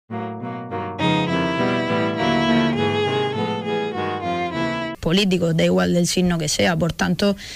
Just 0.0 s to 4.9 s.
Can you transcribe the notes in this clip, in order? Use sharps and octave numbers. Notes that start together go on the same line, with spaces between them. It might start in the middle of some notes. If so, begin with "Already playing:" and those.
A2 F#3 A#3
B2 F#3 A#3
G2 D#3 F#3 A#3
F2 C#3 F3 G#3 B3 D#4
F2 C3 D#3 E4
B2 G3 B3
A2 E3 G3 B3
D#2 D3 F#3 A#3 E4
D#2 D3 F3 A3
G#2 E3 A3 G#4
C3 D#3 G#3
A2 F3 G#3 B3 A4
A2 E3 G3 B3 G#4
G2 D#3 G#3 F#4
F2 C3 F3 F4
D#2 C#3 E3 A3 E4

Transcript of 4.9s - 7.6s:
políticos, da igual del signo que sea. Por tanto,